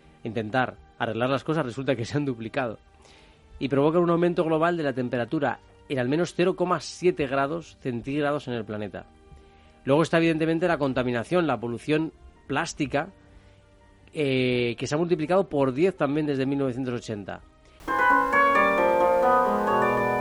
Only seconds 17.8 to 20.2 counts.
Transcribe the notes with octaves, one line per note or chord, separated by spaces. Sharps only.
E3 C5
B4
C#4 C5
A#3 C#5
G3 D5
F3
F3
B3
G#3
B2 C#5
D5
B2
D5